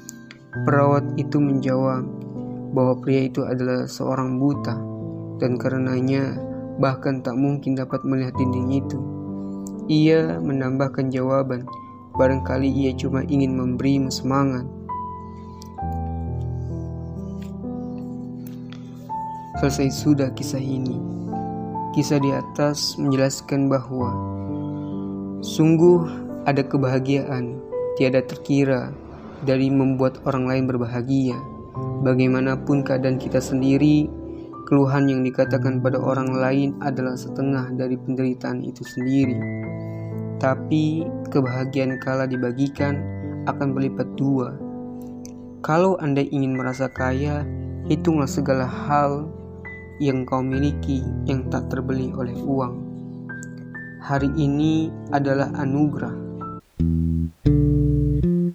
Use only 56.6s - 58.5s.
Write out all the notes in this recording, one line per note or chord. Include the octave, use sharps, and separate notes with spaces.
E2
B1 D3
F3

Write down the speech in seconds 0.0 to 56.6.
Perawat itu menjawab bahwa pria itu adalah seorang buta dan karenanya bahkan tak mungkin dapat melihat dinding itu. Ia menambahkan jawaban, barangkali ia cuma ingin memberimu semangat Selesai sudah kisah ini. Kisah di atas menjelaskan bahwa sungguh ada kebahagiaan tiada terkira dari membuat orang lain berbahagia. Bagaimanapun keadaan kita sendiri, keluhan yang dikatakan pada orang lain adalah setengah dari penderitaan itu sendiri. Tapi kebahagiaan kala dibagikan akan berlipat dua. Kalau Anda ingin merasa kaya, hitunglah segala hal yang kau miliki yang tak terbeli oleh uang. Hari ini adalah anugerah.